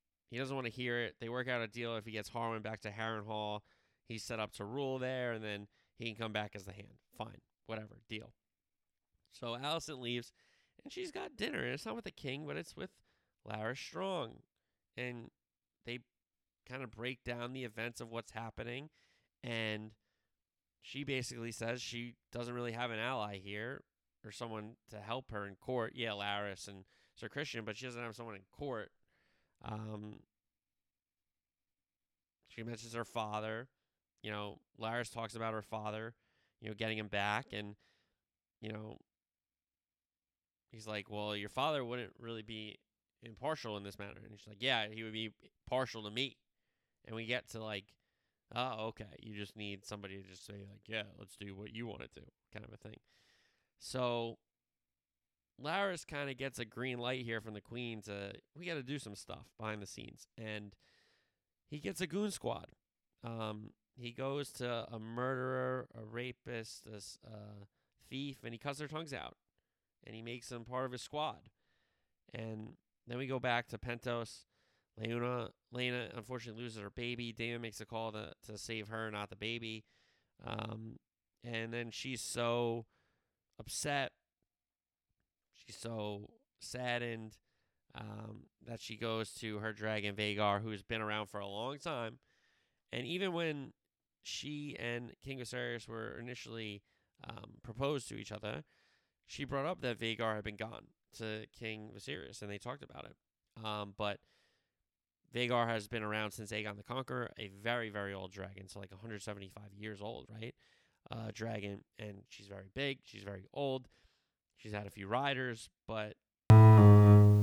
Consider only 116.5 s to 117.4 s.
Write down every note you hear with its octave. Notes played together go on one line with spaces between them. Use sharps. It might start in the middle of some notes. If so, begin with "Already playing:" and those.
Already playing: A2
G#2